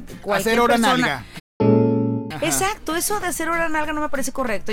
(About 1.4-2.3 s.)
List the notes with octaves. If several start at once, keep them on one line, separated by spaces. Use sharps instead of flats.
A#2 G#3 C#4 A4